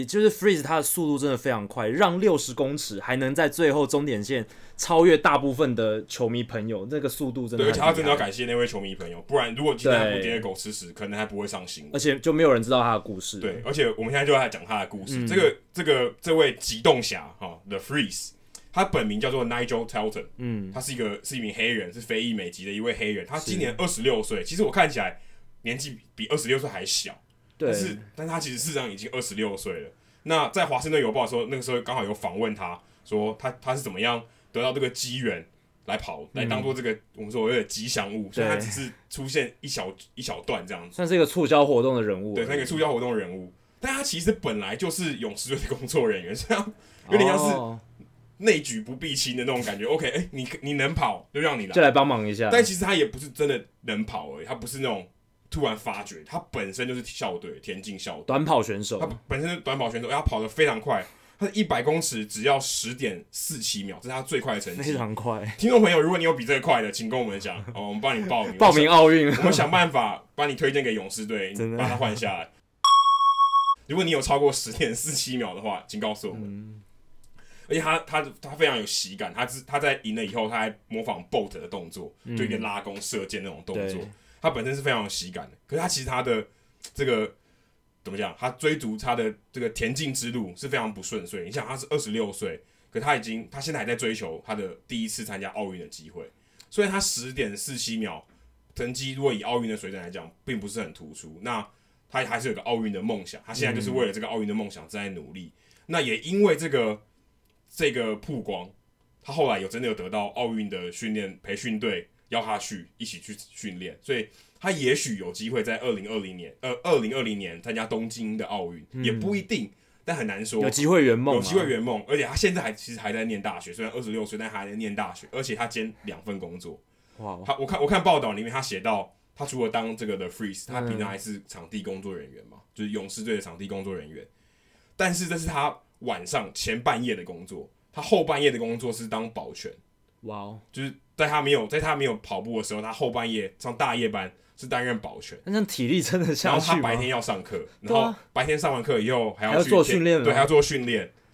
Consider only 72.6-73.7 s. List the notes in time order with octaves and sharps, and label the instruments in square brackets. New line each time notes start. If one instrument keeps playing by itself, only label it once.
[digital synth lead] C#6